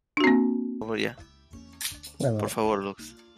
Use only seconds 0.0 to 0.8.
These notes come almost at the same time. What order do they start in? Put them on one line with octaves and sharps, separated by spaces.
D4 F#4 C4 A#3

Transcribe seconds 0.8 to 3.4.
favor, ya. Bueno, Por favor, Lux.